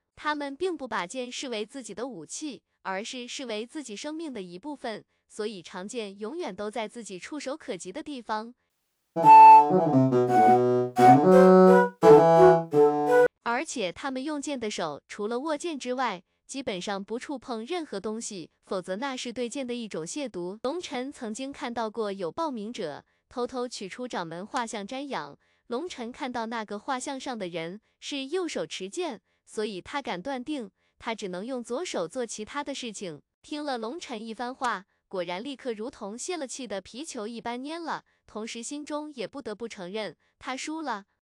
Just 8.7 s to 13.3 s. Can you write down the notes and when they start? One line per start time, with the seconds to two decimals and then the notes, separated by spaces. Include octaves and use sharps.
9.16 E3
9.23 D3 A5
9.71 F#3
9.78 E3
9.85 D3
9.93 C3
10.11 B2
10.28 B2 F#5
10.37 A2
10.47 B2
10.97 B2 F#5
11.06 C3
11.15 D3
11.24 F#3
11.32 C5
11.67 B4
12.03 E3 A4
12.10 D3
12.17 E3
12.37 F#4
12.72 D3 A4
13.08 B4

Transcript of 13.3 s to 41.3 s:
而且他们用剑的手，除了握剑之外，基本上不触碰任何东西，否则那是对剑的一种亵渎。龙尘曾经看到过有报名者偷偷取出掌门画像瞻仰。龙尘看到那个画像上的人是右手持剑，所以他敢断定他只能用左手做其他的事情。听了龙尘一番话，果然立刻如同泄了气的皮球一般蔫了，同时心中也不得不承认他输了。